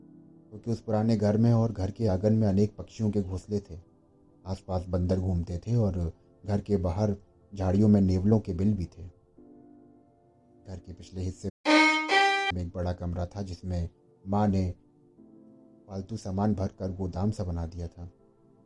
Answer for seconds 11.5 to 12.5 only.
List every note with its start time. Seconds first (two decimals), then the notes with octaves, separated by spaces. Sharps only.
11.65 D#4
12.08 G4